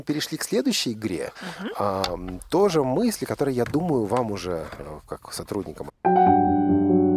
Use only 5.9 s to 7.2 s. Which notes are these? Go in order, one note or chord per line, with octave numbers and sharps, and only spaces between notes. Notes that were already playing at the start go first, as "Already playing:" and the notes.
F#3 G5
F#5
G2 G5
G2
G2
F#3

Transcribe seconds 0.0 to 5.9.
перешли к следующей игре, а, м, тоже мысли, которые, я думаю, вам уже, э, как сотрудникам